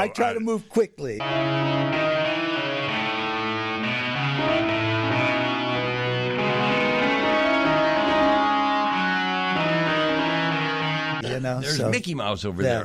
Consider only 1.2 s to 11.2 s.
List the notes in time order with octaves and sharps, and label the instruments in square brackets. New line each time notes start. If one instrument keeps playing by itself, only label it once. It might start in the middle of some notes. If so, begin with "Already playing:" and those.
Already playing: [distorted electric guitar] C#3 [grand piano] D#4 E4
[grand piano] E4
D#4
[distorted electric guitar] D#3 [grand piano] D#4
[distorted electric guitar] E3
C#3
A2
B2
C#3
[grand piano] D#4
[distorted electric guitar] A2 [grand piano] E4
[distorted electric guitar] A2
[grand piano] C#4
[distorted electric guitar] B2 [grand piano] D#4
[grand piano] B3
F#3
[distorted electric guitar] C#3 [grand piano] G#3
[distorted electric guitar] B2
C#3
[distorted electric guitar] D#3 [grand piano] B3
[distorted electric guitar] A3 [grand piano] C#4
[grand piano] C#4
D#4
[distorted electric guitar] C#4
[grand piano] E4
[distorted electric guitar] D#3 [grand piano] D#4
[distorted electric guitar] G#3 [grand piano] C#4
[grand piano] D#4
C#4
[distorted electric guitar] F#3
[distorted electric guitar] E3 [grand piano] D#4
[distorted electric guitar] D#3 [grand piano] D#4
[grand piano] C#4
[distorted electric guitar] E3 [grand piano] D#4
[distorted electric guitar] D#3
D#3